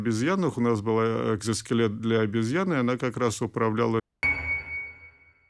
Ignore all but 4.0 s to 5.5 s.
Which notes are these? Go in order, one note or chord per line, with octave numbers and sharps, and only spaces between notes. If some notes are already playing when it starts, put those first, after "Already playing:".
C#7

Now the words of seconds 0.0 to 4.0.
обезьянах. У нас был экзоскелет для обезьяны, и она как раз управляла